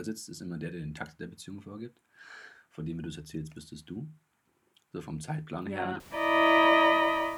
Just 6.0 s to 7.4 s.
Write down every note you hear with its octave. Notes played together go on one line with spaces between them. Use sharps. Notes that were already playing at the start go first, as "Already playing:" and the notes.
E4 D5 D#5 A#5 B5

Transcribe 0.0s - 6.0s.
sitzt, ist immer der, der den Takt der Beziehung vorgibt. Von dem, wie du es erzählst, bist es du. So vom Zeitplan her Ja. und